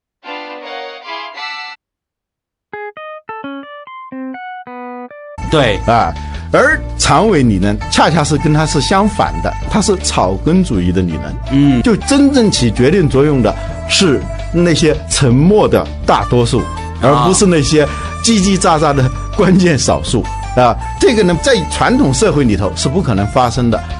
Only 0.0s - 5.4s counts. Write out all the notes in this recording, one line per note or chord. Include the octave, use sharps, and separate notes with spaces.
B3 D4 F4 F5 G5 A5
A#4 C#5 D#5 F5 F#5
E4 G#4 F5 B5 C6 D6
F#5 A5 D6 E6 B6 C7
G#4
D#5
A4
C#4
D5
C6
C4
F#5
B3
D5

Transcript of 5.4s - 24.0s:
对啊，而长尾理论恰恰是跟它是相反的，它是草根主义的理论。嗯，就真正起决定作用的是那些沉默的大多数，而不是那些叽叽喳喳的关键少数。啊，这个呢，在传统社会里头是不可能发生的，